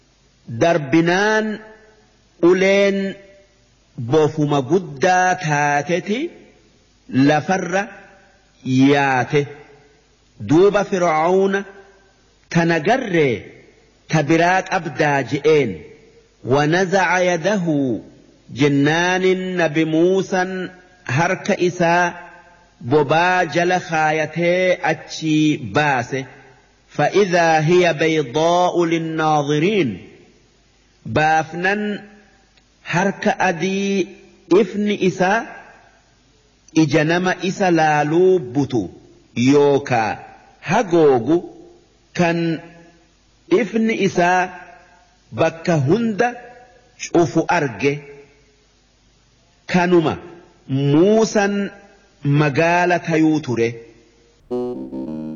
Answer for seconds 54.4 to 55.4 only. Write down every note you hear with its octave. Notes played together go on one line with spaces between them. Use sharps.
B2
C2
C2
D#2